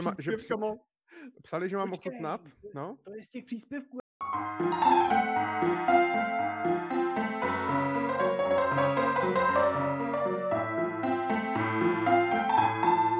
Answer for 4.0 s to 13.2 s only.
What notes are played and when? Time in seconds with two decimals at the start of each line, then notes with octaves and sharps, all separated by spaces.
4.21 C#6
4.33 G#2 C6
4.60 F3
4.72 A#5
4.82 C4 A5
4.91 G#5
5.00 G5
5.10 A3 F#5
5.36 G#2
5.62 F3
5.88 C4 F5
6.14 A3
6.39 G#2
6.65 F3
6.90 C4
7.16 A3
7.42 F#2 B4
7.68 C#3
7.95 A#3
8.09 C5
8.20 F#3 C#5
8.39 C#5
8.45 F#2
8.51 C#5
8.58 C5
8.71 C#3
8.78 C#5
8.97 A#3 C5
9.16 B4
9.23 F#3
9.36 C5
9.49 F#2
9.56 D5
9.74 C#3
10.00 A#3
10.14 D5
10.25 F#3
10.51 A2 E5
10.78 F3
11.03 C4
11.30 A3
11.55 A2
11.81 F3
12.06 C4 F5
12.31 A3 G5
12.49 A5
12.58 A2 G#5
12.83 F3 A5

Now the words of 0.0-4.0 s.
má, že psi, psali, že mám Počkej, ochutnat. No? To je z těch příspěvků,